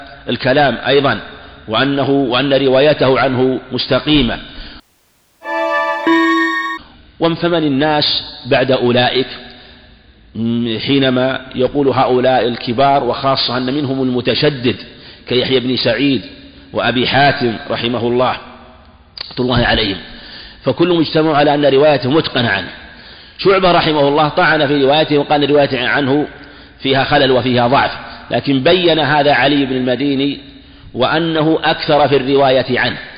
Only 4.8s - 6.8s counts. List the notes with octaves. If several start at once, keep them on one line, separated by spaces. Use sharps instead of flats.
E4 D5 A5
E4 C#6 A#6